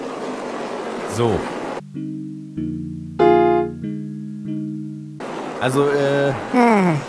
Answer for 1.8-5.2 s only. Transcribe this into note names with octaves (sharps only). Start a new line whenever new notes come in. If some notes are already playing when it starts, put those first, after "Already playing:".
Already playing: D3 G3
D3 G3 C4 D#4
F2 D3 F3 A#3 D#4
F2 D3 F3 A#3 D#4 F4 G#4
D3 G#3 D#4
D3 G#3 D#4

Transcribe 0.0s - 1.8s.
So.